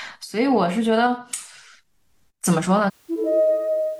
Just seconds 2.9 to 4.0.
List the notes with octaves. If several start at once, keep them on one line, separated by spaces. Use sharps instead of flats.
E4
A4
D#5